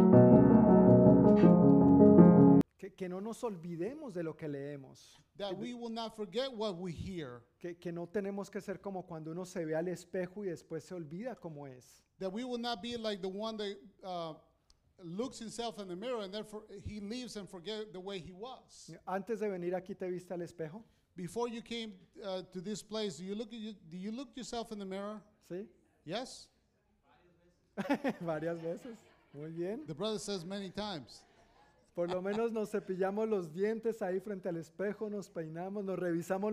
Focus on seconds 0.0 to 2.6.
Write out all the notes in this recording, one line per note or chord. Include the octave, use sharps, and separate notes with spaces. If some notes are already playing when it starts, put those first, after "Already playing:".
Already playing: F#3 A3
B2
C#2
A3
F#3
B2
C#2
G#3
F3
C#3
F#2
G#3
F3
C#3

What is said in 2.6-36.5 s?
Que, que no nos olvidemos de lo que leemos. that we will not forget what we hear, Que, que no tenemos que ser como cuando uno se ve al espejo y después se olvida cómo es. that we will not be like the one that uh, looks himself in the mirror and therefore he leaves and forget the way he was. Antes de venir aquí te viste al espejo, Before you came uh, to this place, do you look at you, do you look yourself in the mirror? ¿sí? Yes? Varias veces. Muy bien. The brother says many times. Por lo menos nos cepillamos los dientes ahí frente al espejo, nos peinamos, nos revisamos.